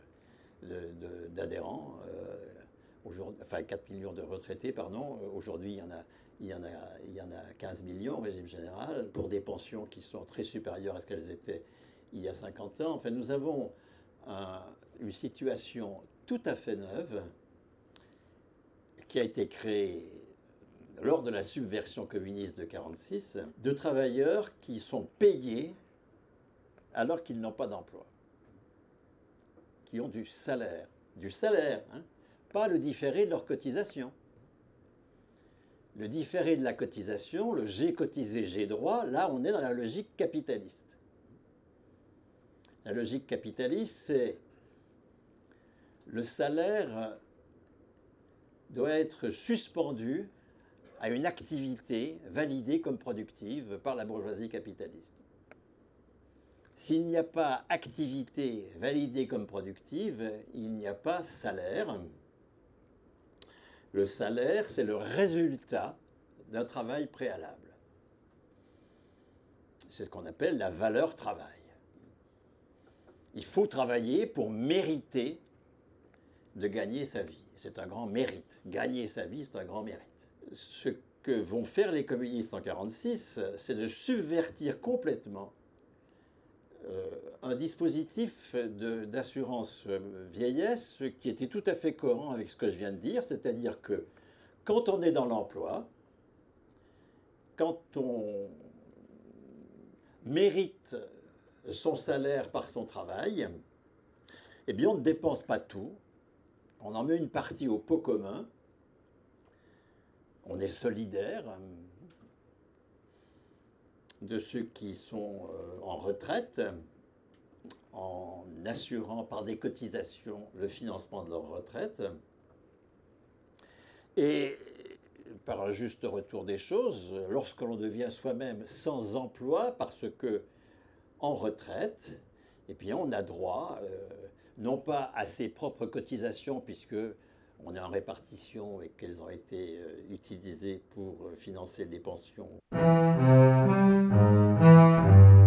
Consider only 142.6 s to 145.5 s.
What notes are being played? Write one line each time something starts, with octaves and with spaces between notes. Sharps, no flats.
E3
C3
G3
G#2
E3
G2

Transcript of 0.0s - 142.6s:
euh, d'adhérents, euh, enfin 4 millions de retraités, pardon. Aujourd'hui, il y en a il il y en a 15 millions au régime général, pour des pensions qui sont très supérieures à ce qu'elles étaient il y a 50 ans. Enfin, nous avons une situation tout à fait neuve qui a été créée lors de la subversion communiste de 1946, de travailleurs qui sont payés alors qu'ils n'ont pas d'emploi, qui ont du salaire, du salaire, hein, pas le différé de leur cotisation. Le différé de la cotisation, le j'ai cotisé, j'ai droit, là on est dans la logique capitaliste. La logique capitaliste, c'est le salaire doit être suspendu à une activité validée comme productive par la bourgeoisie capitaliste. S'il n'y a pas activité validée comme productive, il n'y a pas salaire. Le salaire, c'est le résultat d'un travail préalable. C'est ce qu'on appelle la valeur travail. Il faut travailler pour mériter de gagner sa vie. C'est un grand mérite. Gagner sa vie, c'est un grand mérite. Ce que vont faire les communistes en 1946, c'est de subvertir complètement euh, un dispositif d'assurance vieillesse qui était tout à fait cohérent avec ce que je viens de dire, c'est-à-dire que quand on est dans l'emploi, quand on mérite son salaire par son travail, eh bien on ne dépense pas tout, on en met une partie au pot commun, on est solidaire de ceux qui sont euh, en retraite en assurant par des cotisations le financement de leur retraite. Et par un juste retour des choses, lorsque l'on devient soi-même sans emploi parce que en retraite, et puis on a droit, euh, non pas à ses propres cotisations, puisque on est en répartition et qu'elles ont été euh, utilisées pour euh, financer les pensions